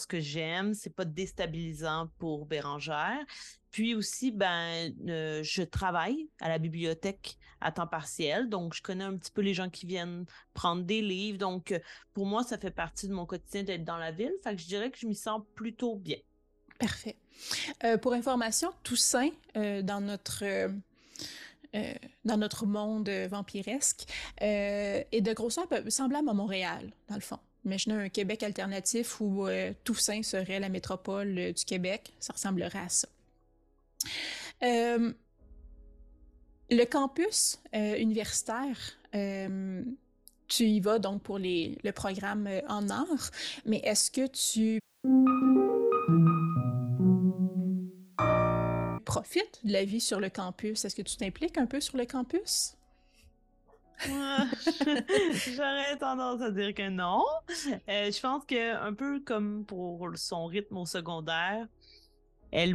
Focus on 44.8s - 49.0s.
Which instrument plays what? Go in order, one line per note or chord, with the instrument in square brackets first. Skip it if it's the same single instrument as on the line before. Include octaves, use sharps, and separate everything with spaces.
[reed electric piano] C4
D#6
C4
G4
A#4
D#6
E3
D#6
B2
F#3
[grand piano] A#1 D#5 D6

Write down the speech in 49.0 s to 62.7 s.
profites de la vie sur le campus? Est-ce que tu t'impliques un peu sur le campus? J'aurais tendance à dire que non. Euh, je pense que un peu comme pour son rythme au secondaire, elle